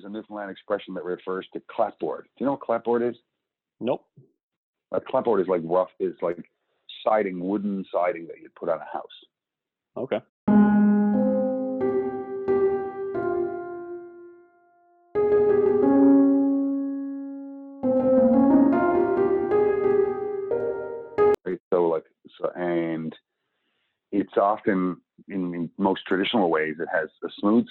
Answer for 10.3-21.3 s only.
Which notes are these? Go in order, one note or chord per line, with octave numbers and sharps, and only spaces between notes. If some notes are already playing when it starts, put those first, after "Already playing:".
G#3
C4
G4
G4
F4
G#4
G#4
G4
G4
C#4
C4
C4
A#3
C#4
D#4
F4
G4
G4
G#4
G4
A#4
G#4